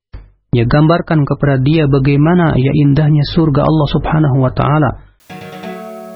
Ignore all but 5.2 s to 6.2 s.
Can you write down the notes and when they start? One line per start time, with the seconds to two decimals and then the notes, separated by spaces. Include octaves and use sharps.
5.30 D#3 F#3
5.41 D#3 F#3
5.52 D#3 F#3
5.63 F#3 A3